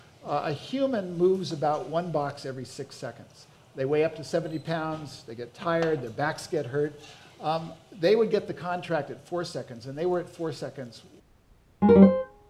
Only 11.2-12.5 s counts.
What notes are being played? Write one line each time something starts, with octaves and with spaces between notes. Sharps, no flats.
G#3
A#4
G3
C5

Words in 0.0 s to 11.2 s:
uh, a human moves about one box every six seconds. They weigh up to 70 pounds, they get tired, their backs get hurt. Um, they would get the contract at four seconds, and they were at four seconds